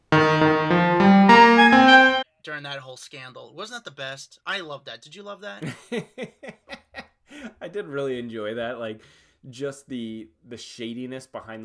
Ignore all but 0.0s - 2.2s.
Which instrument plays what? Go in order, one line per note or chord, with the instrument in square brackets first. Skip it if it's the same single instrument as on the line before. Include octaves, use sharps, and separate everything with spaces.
[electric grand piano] D#3
D#3
F3
G3
[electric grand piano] A#3 [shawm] A#5
[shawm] G#5
[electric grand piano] C4
[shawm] G5